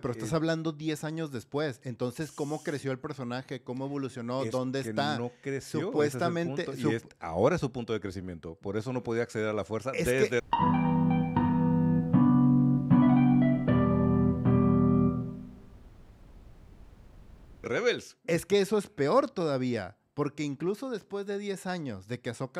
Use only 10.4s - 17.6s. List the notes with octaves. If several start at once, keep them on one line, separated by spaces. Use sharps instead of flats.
A#5
G2 E3 B3 B5
G5
A#5
G5
G2 E3 B3 A#5
C#3 F#3 B3 D4
C#3 F#3 B3 D4
E5
F#5
G5
E5
E2 B2 G3 D5
E2 B2 G3